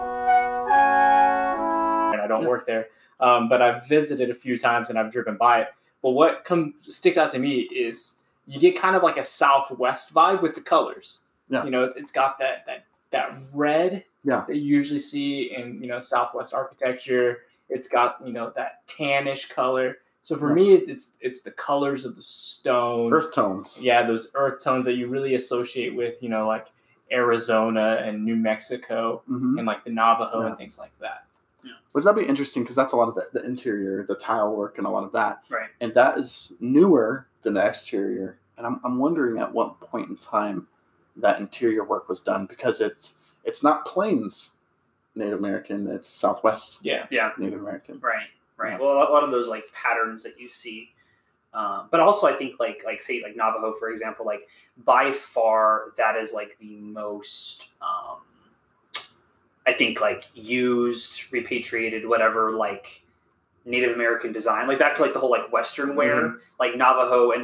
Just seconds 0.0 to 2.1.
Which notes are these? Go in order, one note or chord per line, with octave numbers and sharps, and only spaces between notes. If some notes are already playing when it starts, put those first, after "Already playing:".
Already playing: B3 F#4
F#5
A3 C#4 F#4 G#5
A3 C#4 E4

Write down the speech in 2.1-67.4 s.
and I don't work there. Um, but I've visited a few times and I've driven by it. But what comes sticks out to me is you get kind of like a southwest vibe with the colors. Yeah. You know, it's- it's got that that that red Yeah. that you usually see in you know southwest architecture. It's got you know that tannish color. So for Yeah. me, it's it's the colors of the stone Earth tones. yeah those earth tones that you really associate with you know like arizona and new mexico hmm and like the navajo Yeah. and things like that Which that'd be interesting because that's a lot of the, the interior, the tile work, and a lot of that. Right. And that is newer than the exterior. And I'm, I'm wondering at what point in time that interior work was done because it's it's not plains Native American, it's Southwest Yeah. Yeah. Native American. Right, right. Yeah. Well, a lot of those like patterns that you see, um, but also I think like like say like Navajo for example, like by far that is like the most um, I think like used, repatriated, whatever like Native American design, like back to like the whole like Western wear, like Navajo and